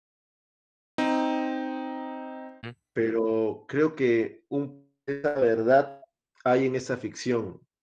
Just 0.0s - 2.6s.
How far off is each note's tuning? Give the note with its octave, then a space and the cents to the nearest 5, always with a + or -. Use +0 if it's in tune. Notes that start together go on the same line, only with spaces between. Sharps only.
C4 +0 D#4 +0